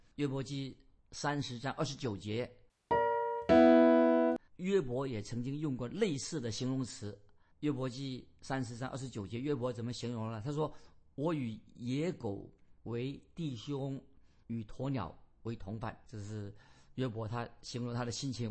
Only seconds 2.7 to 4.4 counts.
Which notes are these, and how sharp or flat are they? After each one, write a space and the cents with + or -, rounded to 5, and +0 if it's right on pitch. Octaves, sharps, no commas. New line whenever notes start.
A#4 +0 D5 -20 A#5 +35
B3 +0 E4 +0